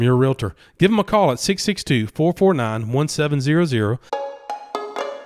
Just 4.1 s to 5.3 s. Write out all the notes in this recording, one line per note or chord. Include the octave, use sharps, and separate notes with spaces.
C#5 G#5
G#5
G#4
G#4 C#5 D5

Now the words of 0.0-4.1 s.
your realtor. Give them a call at 662 449 1700.